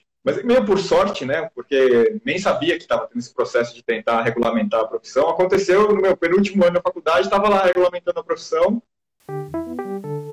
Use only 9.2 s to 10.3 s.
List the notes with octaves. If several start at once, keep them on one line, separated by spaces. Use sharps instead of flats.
D3 G4
E2
E4
B3
G4
G3
D3 A4